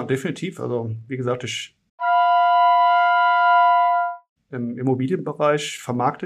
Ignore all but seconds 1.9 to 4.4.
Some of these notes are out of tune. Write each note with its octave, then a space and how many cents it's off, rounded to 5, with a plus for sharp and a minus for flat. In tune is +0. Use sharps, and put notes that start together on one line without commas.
F5 +5 B5 +10